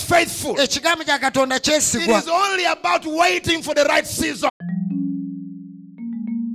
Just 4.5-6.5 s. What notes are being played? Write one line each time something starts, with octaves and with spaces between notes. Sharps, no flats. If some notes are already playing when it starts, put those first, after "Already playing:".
F3
G3
C#4
A#3
G#3
A#3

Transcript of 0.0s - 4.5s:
of God is always faithful. ekigambo kya katonda kyesigwa only about waiting for the right season.